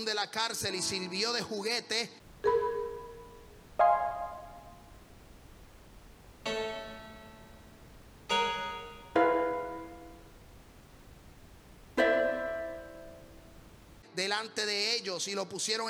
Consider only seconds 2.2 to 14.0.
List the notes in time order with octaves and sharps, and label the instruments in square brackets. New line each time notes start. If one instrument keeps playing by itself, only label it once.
[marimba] G#4 A#4 B5
[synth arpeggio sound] D#5 F5 G#5 C6
[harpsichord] A3 C#4 A4
G#4 A#4 C#5 F#5 G#5
[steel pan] E4 G#4 B4 F5
[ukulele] E4 C5 D5 E5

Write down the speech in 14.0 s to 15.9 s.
delante de ellos y lo pusieron